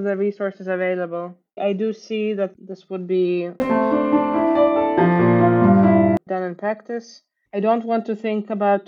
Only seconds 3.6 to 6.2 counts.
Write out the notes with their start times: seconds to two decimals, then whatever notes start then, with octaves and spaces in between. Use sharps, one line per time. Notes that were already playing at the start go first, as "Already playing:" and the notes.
Already playing: C4
3.69 A3
3.91 D4
4.12 D4
4.34 E4
4.55 D5
4.76 A4
4.98 F3
5.19 A#2
5.40 F4
5.61 G2
5.83 E4